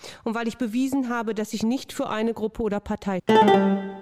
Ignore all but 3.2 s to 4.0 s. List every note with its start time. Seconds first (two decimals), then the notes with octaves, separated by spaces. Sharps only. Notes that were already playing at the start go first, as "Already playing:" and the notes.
3.29 A3
3.35 A4
3.41 G#3
3.48 G4
3.54 G3